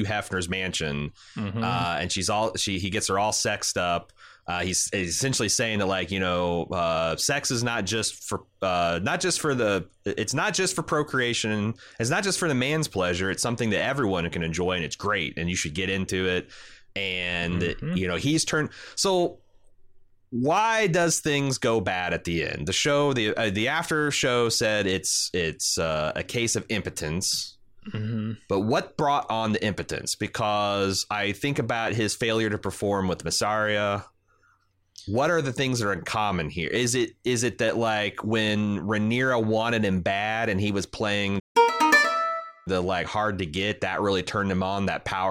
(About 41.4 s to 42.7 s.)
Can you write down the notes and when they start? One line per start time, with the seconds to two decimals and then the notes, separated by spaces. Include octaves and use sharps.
41.56 A#4
41.68 E5
41.80 D#4
41.92 D5
42.04 E5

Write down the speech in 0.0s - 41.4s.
hefner's mansion Mm-hmm. uh and she's all she he gets her all sexed up uh, he's essentially saying that like you know uh, sex is not just for uh, not just for the it's not just for procreation it's not just for the man's pleasure it's something that everyone can enjoy and it's great and you should get into it and you know he's turned so why does things go bad at the end? The show, the uh, the after show said it's it's uh, a case of impotence. But what brought on the impotence? Because I think about his failure to perform with Mysaria. What are the things that are in common here? Is it is it that like when Rhaenyra wanted him bad and he was playing